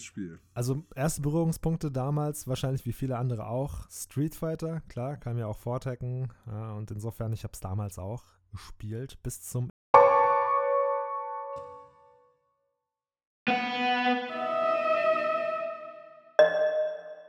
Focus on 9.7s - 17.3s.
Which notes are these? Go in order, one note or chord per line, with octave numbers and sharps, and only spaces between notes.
B4 C#5 A5 C#6 D6
B3 F#5
D#5 E5
D#5